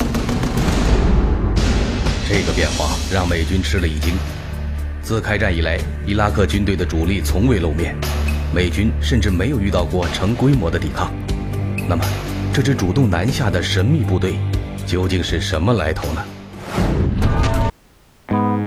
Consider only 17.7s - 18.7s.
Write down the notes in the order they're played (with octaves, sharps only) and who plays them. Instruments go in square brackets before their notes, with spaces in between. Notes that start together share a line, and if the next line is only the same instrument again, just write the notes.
[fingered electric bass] G#2 [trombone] B3